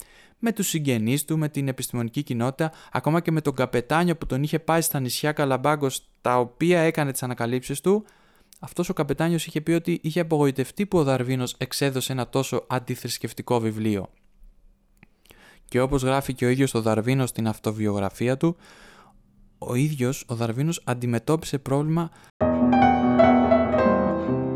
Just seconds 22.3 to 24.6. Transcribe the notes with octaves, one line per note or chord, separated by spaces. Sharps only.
E2 D#5
B2
G5
E2 F#5
B2
E5
E2 F#5
E2
E5
B2
D#5
C5
G3
E3
C3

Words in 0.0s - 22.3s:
με τους συγγενείς του, με την επιστημονική κοινότητα, ακόμα και με τον καπετάνιο που τον είχε πάει στα νησιά Καλαμπάγκος, τα οποία έκανε τις ανακαλύψεις του, αυτός ο καπετάνιος είχε πει ότι είχε απογοητευτεί που ο Δαρβίνος εξέδωσε ένα τόσο αντιθρησκευτικό βιβλίο. Και όπως γράφει και ο ίδιος ο Δαρβίνος στην αυτοβιογραφία του, ο ίδιος ο Δαρβίνος αντιμετώπισε πρόβλημα